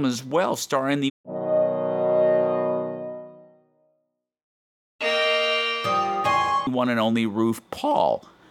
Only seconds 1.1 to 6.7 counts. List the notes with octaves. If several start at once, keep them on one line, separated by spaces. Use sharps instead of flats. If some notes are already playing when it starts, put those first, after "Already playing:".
B2 D#3 F#3 D#5
A#3 D#5 G5
F3 G3 D#6
E2 G#4 D#5 C6 C#6